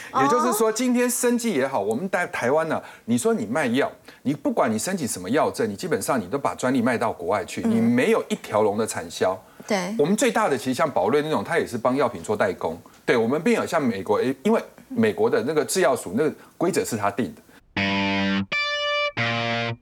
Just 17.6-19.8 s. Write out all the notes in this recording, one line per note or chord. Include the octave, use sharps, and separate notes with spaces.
G2
D5
A#2